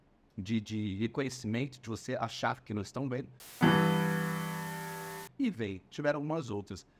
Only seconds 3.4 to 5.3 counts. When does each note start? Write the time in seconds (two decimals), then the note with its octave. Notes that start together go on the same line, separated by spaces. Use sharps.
3.61 G2 E3 B3